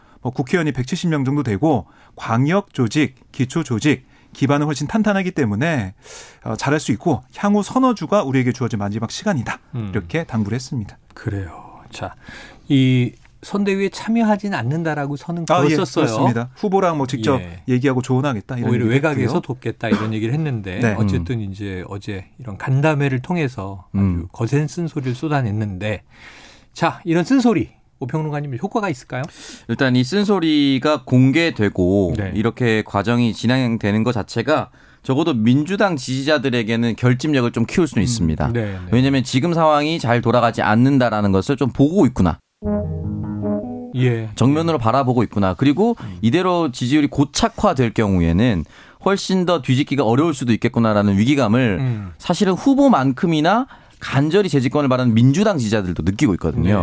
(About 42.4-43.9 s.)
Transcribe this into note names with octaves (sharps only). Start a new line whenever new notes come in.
F2 G#3
D#3
G#2
G#2
G#3 D4
B3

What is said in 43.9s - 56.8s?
예. 정면으로 예. 바라보고 있구나. 그리고 음. 이대로 지지율이 고착화될 경우에는 훨씬 더 뒤집기가 어려울 수도 있겠구나라는 위기감을 음. 사실은 후보만큼이나 간절히 재집권을 바라는 민주당 지지자들도 느끼고 있거든요.